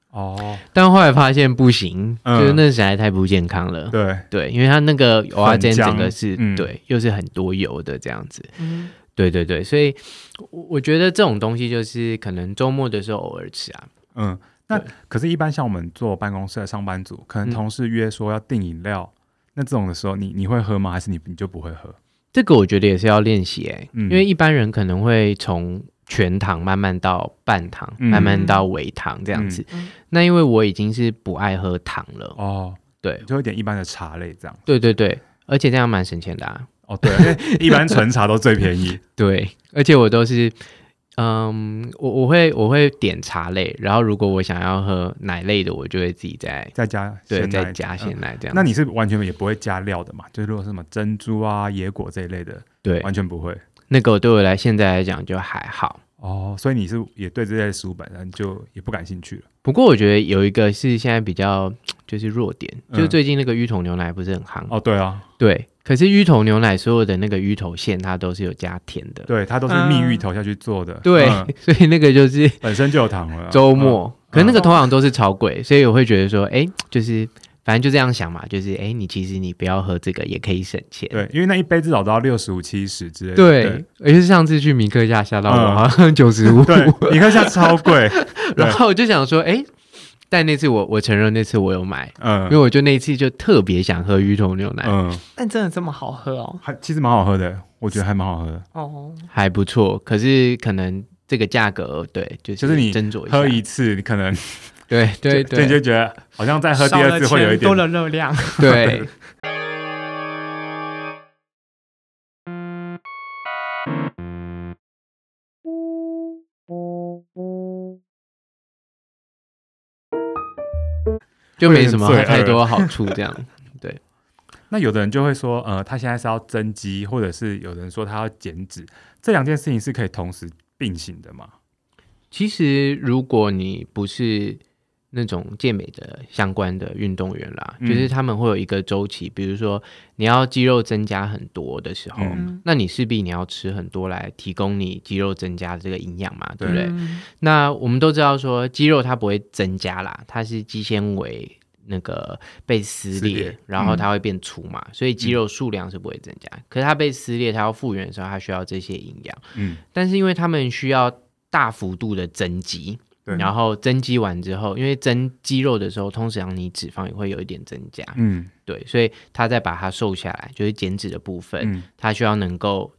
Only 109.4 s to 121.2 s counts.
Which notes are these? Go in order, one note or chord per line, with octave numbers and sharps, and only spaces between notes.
D#3 G#4 C#5 D5 G5 D#7
F3
C#6
D#5 F5 F#5 B5 C#6
D3 E3 A#3 C4 C#4
F2
E4
F3
F#3
E4 A#4
D#6
D5
D#2
A3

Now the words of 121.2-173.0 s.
就没什么太多好处这样。对，那有的人就会说，呃，他现在是要增肌，或者是有人说他要减脂，这两件事情是可以同时并行的吗？其实，如果你不是那种健美的相关的运动员啦，嗯、就是他们会有一个周期，比如说你要肌肉增加很多的时候，嗯、那你势必你要吃很多来提供你肌肉增加的这个营养嘛，对不对？嗯、那我们都知道说，肌肉它不会增加啦，它是肌纤维那个被撕裂，裂然后它会变粗嘛，嗯、所以肌肉数量是不会增加。嗯、可是它被撕裂，它要复原的时候，它需要这些营养。嗯，但是因为他们需要。大幅度的增肌，对。然后增肌完之后，因为增肌肉的时候，通常你脂肪也会有一点增加，嗯，对，所以他再把它瘦下来，就是减脂的部分，嗯，他需要能够。